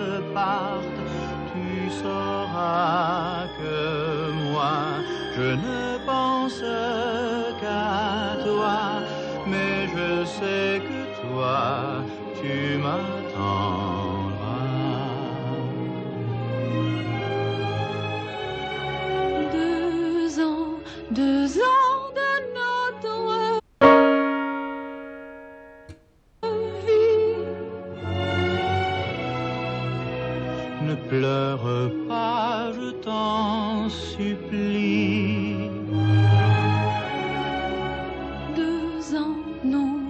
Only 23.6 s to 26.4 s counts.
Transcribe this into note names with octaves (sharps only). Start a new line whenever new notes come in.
C#4 A#4 D#5 C#6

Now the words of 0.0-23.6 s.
parte. Tu sauras que moi, je ne pense qu'à toi, mais je sais que toi, tu m'attendras. Deux ans de notre